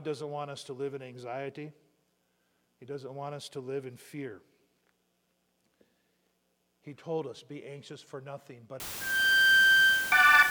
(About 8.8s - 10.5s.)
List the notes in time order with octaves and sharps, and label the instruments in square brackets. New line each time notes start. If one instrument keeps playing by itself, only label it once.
[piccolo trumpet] G6
[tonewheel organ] F#5 A5 D6